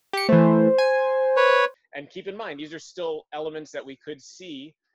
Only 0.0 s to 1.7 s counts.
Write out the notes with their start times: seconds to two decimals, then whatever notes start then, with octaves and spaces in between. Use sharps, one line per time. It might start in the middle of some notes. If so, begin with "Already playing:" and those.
0.13 G4 C#7
0.29 E3 A3 C5
0.78 G#5
1.36 B4 C#5